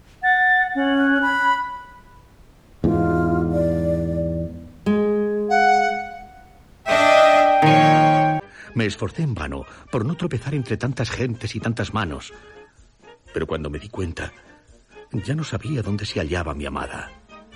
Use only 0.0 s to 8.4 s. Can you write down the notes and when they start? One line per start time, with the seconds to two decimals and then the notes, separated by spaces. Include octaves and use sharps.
0.23 F#5 A6
0.75 C#4 F#5
0.99 F#6
1.22 B5
2.84 E2 G#2 F4
3.52 D5
4.86 G#3
5.50 F5 F#5
6.88 D4 D#5 E5 G5
7.62 A#2 D#3 F3 C#5 G#5